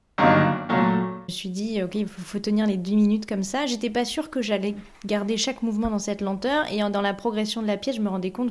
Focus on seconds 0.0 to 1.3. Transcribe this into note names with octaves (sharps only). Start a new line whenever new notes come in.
G1 G2 D#3 F#3 A#3
A#2 F#3 A3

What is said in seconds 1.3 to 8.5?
suis dit, ok, il faut, tenir les 10 minutes comme ça. J'étais pas sûre que j'allais garder chaque mouvement dans cette lenteur, et dans la progression de la pièce, je me rendais compte